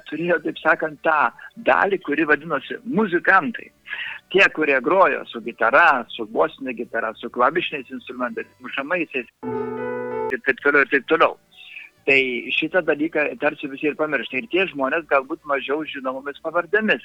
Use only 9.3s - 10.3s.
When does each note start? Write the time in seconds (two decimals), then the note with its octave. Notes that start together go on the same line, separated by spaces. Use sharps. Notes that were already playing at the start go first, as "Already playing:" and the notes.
9.43 B2 A4
9.52 G#4
9.61 A4
9.77 B4
10.11 A4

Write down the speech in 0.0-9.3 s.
turėjo, taip sakant, tą dalį, kuri vadinosi muzikantai. Tie, kurie grojo su gitara, su bosinė gitara, su klavišiniais instrumentais, mušamaisiais